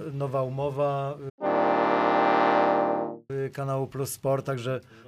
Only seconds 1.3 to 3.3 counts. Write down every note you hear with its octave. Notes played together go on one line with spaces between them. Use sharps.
A#2 D#3 G3 C4 D4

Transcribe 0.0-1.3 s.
nowa umowa